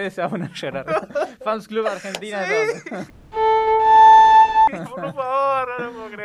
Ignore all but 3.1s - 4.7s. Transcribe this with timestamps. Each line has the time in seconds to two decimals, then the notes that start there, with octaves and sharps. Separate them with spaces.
3.35 A4
3.85 A5